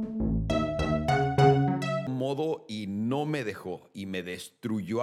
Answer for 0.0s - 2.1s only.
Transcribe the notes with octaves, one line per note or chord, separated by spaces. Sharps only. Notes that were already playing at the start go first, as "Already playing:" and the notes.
Already playing: A3
A1
D#2 E5
D#2 E5
C#3 F#5
C#3 F#5
F#3
E5